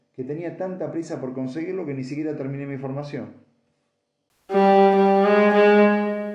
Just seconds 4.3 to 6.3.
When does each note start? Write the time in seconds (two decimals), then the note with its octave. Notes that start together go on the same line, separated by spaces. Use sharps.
4.52 G3
4.96 G3
5.25 G#3
5.54 G#3